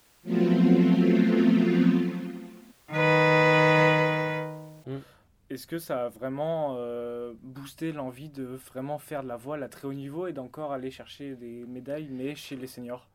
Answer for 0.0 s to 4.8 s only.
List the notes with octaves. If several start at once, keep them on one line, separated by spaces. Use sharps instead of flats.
F3 F#3 A3 B3 C4 F4
D#3 B4